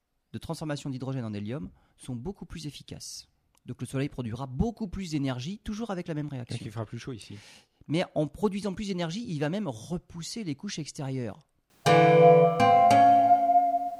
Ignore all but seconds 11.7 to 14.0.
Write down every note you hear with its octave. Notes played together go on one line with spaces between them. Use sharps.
D3 E3 F5
C4 F5
C#4